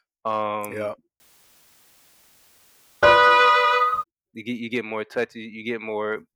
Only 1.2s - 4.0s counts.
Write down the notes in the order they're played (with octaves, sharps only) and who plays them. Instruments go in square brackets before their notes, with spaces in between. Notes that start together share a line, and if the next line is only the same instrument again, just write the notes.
[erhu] B4 [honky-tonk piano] D5 C6 F#6 [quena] D#6